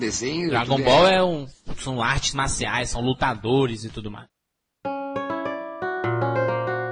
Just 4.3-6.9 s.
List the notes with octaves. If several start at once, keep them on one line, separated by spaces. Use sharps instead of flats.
C#4
C#5
E4
D5
F#4
A#2
C#4
C5
A#3
F#4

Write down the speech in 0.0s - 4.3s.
Desenho. Dragon tudo Ball é um. São artes marciais, são lutadores e tudo mais.